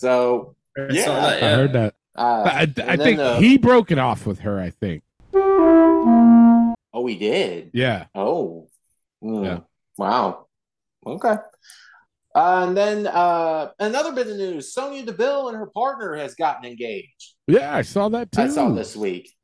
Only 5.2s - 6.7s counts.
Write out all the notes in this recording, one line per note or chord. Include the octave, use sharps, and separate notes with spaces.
G4
E4
A#3